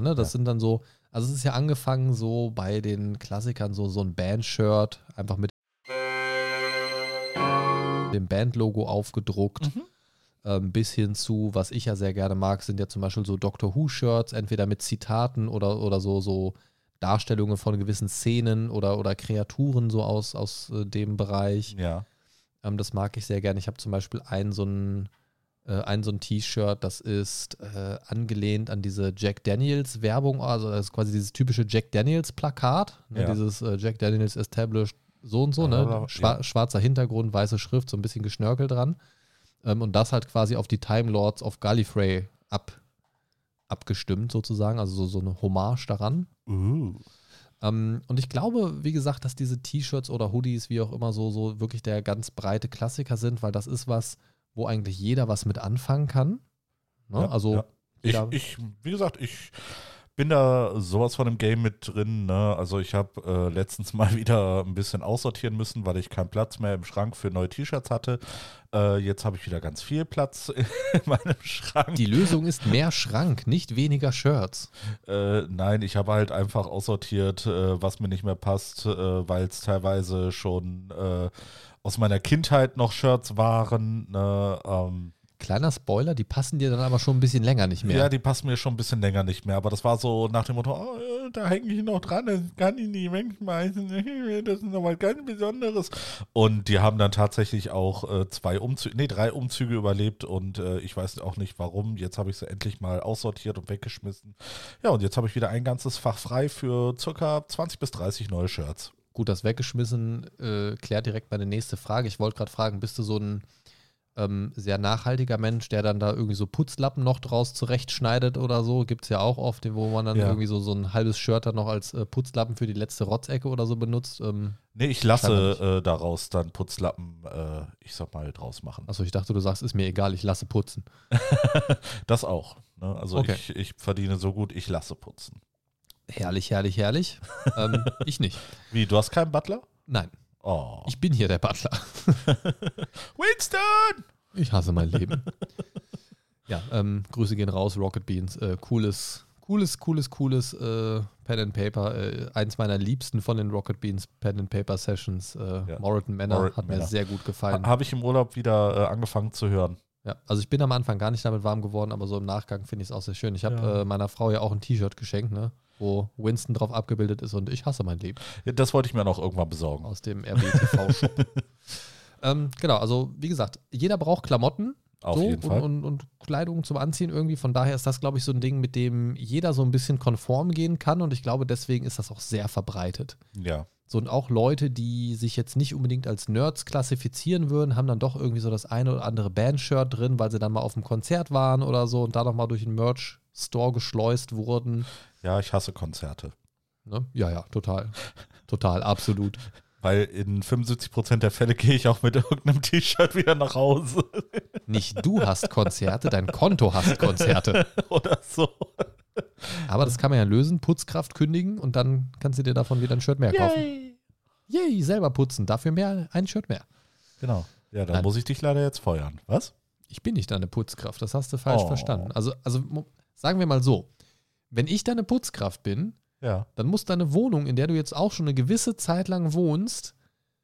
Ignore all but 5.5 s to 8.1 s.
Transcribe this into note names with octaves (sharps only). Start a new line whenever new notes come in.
C3 C5 C7
F#2 C#3 F4 C#6